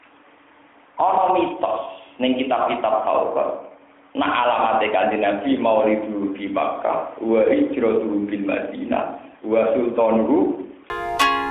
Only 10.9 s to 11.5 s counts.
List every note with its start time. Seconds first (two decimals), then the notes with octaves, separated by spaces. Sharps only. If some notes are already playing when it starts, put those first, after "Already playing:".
Already playing: F4 G#4 A#4
11.19 C#4 F4 G#4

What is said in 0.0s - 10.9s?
Ono mitos ning kitab-kitab Taurat. Nah alamat kanjeng Nabi maulidu di Makkah, wa hijratu bil Madinah, wa sultanuhu